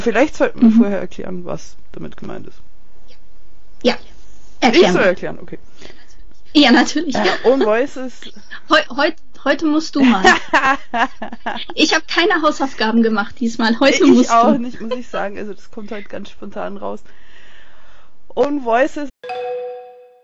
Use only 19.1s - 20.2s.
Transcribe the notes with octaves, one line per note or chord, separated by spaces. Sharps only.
B4
F#5
B4